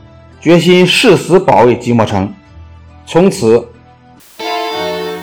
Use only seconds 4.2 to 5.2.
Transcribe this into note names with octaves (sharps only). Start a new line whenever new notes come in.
E4 F4 A4
F2 D#4 F#4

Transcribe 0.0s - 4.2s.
决心誓死保卫即墨城。从此，